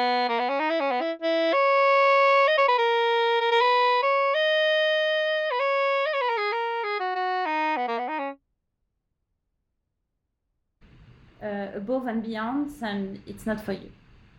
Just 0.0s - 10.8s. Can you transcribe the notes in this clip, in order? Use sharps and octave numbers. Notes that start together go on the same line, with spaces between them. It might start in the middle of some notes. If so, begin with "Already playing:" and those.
Already playing: B3
A#3
B3
C#4
D#4
E4
C#4
B3
E4
E4
C#5
D#5
C#5
B4
A#4
A#4
A#4
B4
C#5
D#5
B4
C#5
D#5
C#5
B4
A#4
G#4
A#4
G#4
F#4
F#4
D#4
B3
A#3
B3
D#4
C#4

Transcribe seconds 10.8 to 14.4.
uh, above and beyond, then it's not for you.